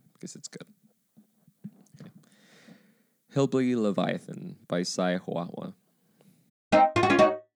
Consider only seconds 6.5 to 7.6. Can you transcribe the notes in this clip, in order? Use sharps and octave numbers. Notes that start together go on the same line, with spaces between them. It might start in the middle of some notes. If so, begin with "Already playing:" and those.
C4 D#4
F4
F#4
C#4 F4
D#4 F#4